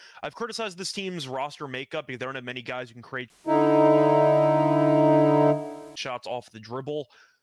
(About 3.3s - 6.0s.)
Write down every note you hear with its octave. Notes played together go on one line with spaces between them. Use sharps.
D3 D#4 E4